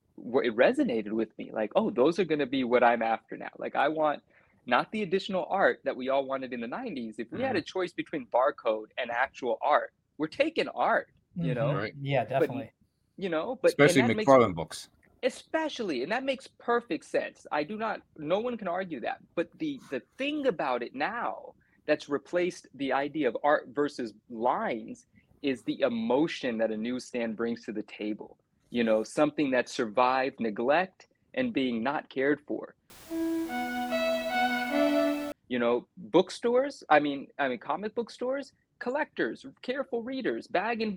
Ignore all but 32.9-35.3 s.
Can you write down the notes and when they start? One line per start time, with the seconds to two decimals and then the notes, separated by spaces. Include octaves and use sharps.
33.08 E4
33.48 B3 F#5
33.90 E5
34.31 B3 F#5
34.71 D4 E5